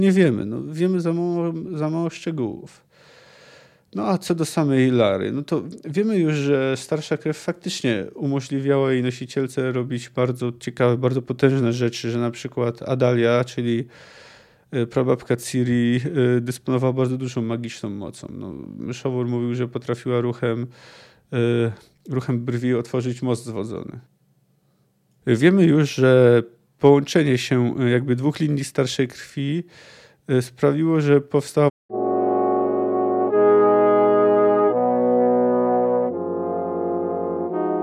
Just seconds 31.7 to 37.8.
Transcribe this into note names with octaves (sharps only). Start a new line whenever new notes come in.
A#2 G#3 C#4 F#4
B2 G#3 D#4 G#4
B2 F#3 B3
F#2 F3 A#3 F4 G#4
F3 G#3 D#4 F#4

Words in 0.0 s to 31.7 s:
nie wiemy. No, wiemy za mało, za mało szczegółów. No a co do samej Lary, no to wiemy już, że starsza krew faktycznie umożliwiała jej nosicielce robić bardzo ciekawe, bardzo potężne rzeczy, że na przykład Adalia, czyli e, prababka Ciri e, dysponowała bardzo dużą magiczną mocą. No, Myszowór mówił, że potrafiła ruchem, e, ruchem brwi otworzyć most zwodzony. Wiemy już, że połączenie się jakby dwóch linii starszej krwi sprawiło, że powstała